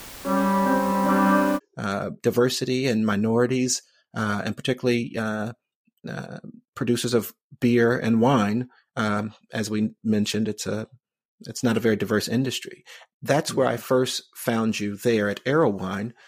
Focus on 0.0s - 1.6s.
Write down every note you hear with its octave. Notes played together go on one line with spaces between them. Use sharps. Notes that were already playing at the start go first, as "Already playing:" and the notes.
G3 C#4
G3 C4
G3 D4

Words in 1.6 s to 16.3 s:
diversity and minorities, uh, and particularly uh, uh, producers of beer and wine. Um, as we mentioned, it's a it's not a very diverse industry. that's where I first found you there at Arrowine.